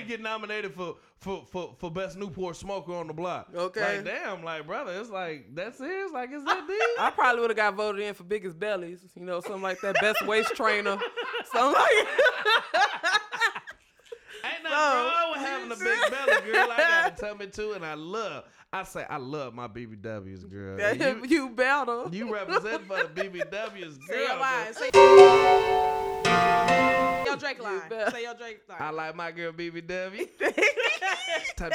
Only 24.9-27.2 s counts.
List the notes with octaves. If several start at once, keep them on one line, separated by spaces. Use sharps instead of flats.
G4 A#4 C5 C#5
A4 F#5
F3 A#3
C4